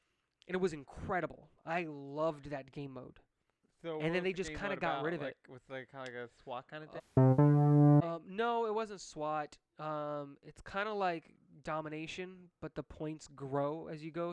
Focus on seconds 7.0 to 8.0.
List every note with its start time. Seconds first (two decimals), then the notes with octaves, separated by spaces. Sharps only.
7.17 C3
7.38 D3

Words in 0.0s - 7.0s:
and it was incredible. I loved that game mode. So and then they just kinda mode got rid of it. With like kind of like a SWAT kind of thing.